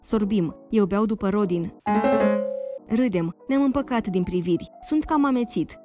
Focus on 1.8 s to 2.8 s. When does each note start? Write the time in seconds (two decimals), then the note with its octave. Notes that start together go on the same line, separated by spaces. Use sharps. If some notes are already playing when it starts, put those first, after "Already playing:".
1.86 G#3 G#5
1.95 A3
2.04 C4 C#5
2.12 A3
2.20 G#3 C5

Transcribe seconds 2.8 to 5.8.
Râdem. Ne-am împăcat din priviri. Sunt cam amețit.